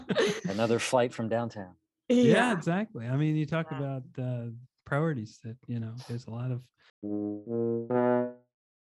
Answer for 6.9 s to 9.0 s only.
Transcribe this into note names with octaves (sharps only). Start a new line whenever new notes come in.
G#2
A#2
B2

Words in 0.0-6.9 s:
Another flight from downtown. Yeah. yeah, exactly. I mean, you talk yeah. about uh, priorities that you know. There's a lot of.